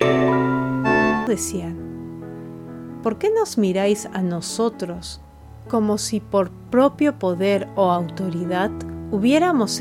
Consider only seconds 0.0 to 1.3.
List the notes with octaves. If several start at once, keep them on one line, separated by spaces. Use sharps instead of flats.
C3 F#4 A4 D5 E5 A#6
B5 F6
D2 A3 A5